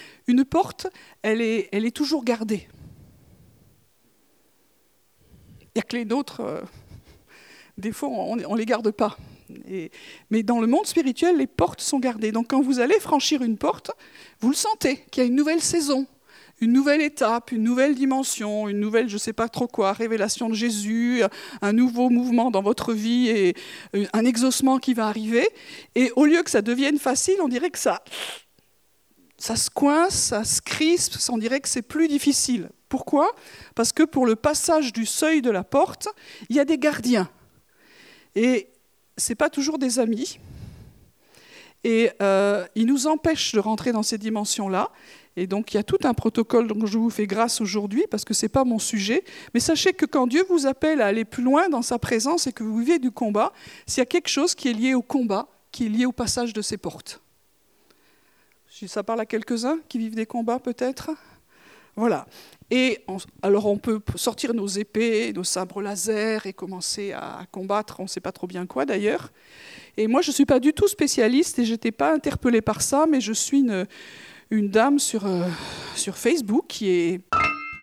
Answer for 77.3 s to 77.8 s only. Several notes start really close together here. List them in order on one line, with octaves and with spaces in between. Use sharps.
E6 D#6 C7 E7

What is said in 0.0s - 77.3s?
une porte, elle est, elle est toujours gardée. Il n'y a que les nôtres des fois, on ne les garde pas. mais dans le monde spirituel, les portes sont gardées. Donc quand vous allez franchir une porte, vous le sentez, qu'il y a une nouvelle saison, une nouvelle étape, une nouvelle dimension, une nouvelle, je ne sais pas trop quoi, révélation de Jésus, un nouveau mouvement dans votre vie et un exaucement qui va arriver. Et au lieu que ça devienne facile, on dirait que ça, ça se coince, ça se crispe, on dirait que c'est plus difficile. Pourquoi? Parce que pour le passage du seuil de la porte, il y a des gardiens. Et ce n'est pas toujours des amis. Et euh, ils nous empêchent de rentrer dans ces dimensions-là. Et donc il y a tout un protocole dont je vous fais grâce aujourd'hui, parce que ce n'est pas mon sujet. Mais sachez que quand Dieu vous appelle à aller plus loin dans sa présence et que vous vivez du combat, s'il y a quelque chose qui est lié au combat, qui est lié au passage de ces portes. Ça parle à quelques-uns qui vivent des combats peut-être? Voilà. Et alors on peut sortir nos épées, nos sabres laser et commencer à combattre, on ne sait pas trop bien quoi d'ailleurs. Et moi je ne suis pas du tout spécialiste et je n'étais pas interpellée par ça, mais je suis une, une dame sur, euh, sur Facebook qui est...